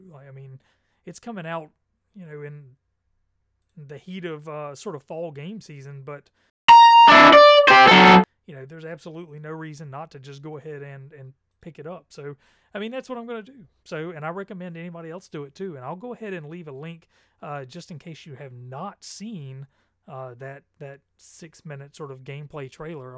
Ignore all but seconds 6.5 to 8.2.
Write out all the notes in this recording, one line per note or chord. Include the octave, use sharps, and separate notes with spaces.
A#5
D4 E4
D5
G4 C5
F#3 A4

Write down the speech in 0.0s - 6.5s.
Like, I mean, it's coming out, you know, in the heat of uh, sort of fall game season, but